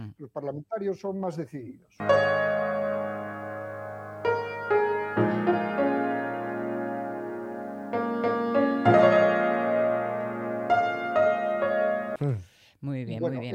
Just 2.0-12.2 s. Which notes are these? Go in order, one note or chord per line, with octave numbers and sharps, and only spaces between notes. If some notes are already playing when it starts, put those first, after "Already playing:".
Already playing: G#2 D#3 G#3 D#5 F5
C#5
A#4
G#4
A#2 F3 G#3 D#4
F4
C#4
A#3
A#3
C#4
A#2 F3 G#3 F5
D#5
C#5
D#5
F5
D#5
C#5